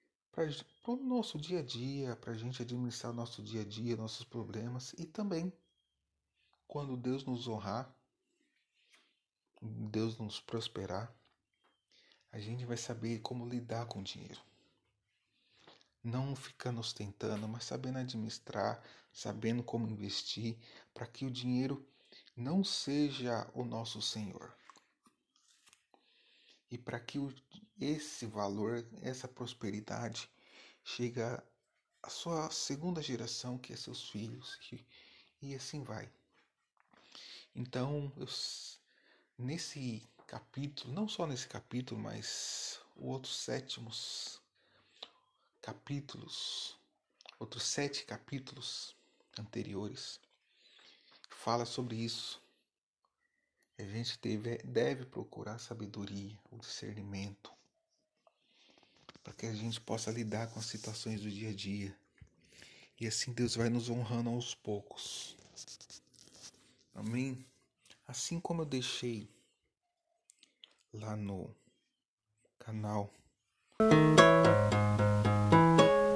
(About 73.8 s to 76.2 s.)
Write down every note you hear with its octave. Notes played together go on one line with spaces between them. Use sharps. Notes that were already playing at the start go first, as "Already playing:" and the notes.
Already playing: A3
D#3
E3 C#5
G#2
G#2
G#2
G#2
E3
G#3 C#5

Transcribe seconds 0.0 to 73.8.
para o nosso dia a dia, para a gente administrar o nosso dia a dia, nossos problemas e também quando Deus nos honrar, Deus nos prosperar, a gente vai saber como lidar com o dinheiro. Não ficando ostentando, mas sabendo administrar, sabendo como investir, para que o dinheiro não seja o nosso Senhor. E para que esse valor, essa prosperidade, chegue à sua segunda geração, que é seus filhos, e assim vai. Então, eu nesse capítulo, não só nesse capítulo, mas outros sétimos capítulos, outros sete capítulos anteriores, fala sobre isso. A gente deve, deve procurar sabedoria, o discernimento, para que a gente possa lidar com as situações do dia a dia. E assim Deus vai nos honrando aos poucos. Amém? Assim como eu deixei lá no canal